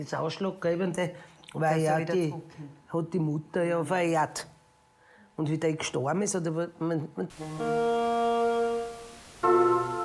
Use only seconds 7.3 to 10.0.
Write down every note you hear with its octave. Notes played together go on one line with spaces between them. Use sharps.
D#3
A#3
B2 F4 A4 E6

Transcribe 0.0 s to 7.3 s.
das Ausschlaggebende, weil ja die, hat die Mutter ja verehrt. Und wie der gestorben ist, oder wenn